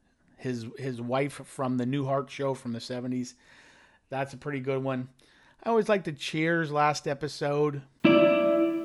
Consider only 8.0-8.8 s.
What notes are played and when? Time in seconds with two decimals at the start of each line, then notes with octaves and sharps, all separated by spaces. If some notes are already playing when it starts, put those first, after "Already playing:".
8.05 E4 D5